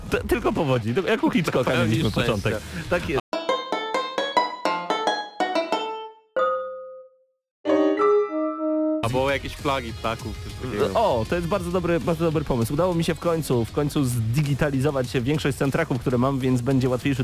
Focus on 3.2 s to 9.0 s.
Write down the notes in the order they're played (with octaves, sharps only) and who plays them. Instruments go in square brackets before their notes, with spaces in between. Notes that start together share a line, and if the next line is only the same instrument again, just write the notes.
[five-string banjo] E4
C5
A4
C5
C#5
B5
F3
A4
G#5
F#4
E4
A4
[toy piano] C5 D#6
[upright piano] D4 D#4 C#5 [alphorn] G4
[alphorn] G#4 [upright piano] D6 E6 B6
[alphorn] D#4
D#4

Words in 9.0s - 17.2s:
Albo jakieś plagi ptaków. takiego. O, to jest bardzo dobry, bardzo dobry pomysł. Udało mi się w końcu, w końcu zdigitalizować większość centraków, które mam, więc będzie łatwiejszy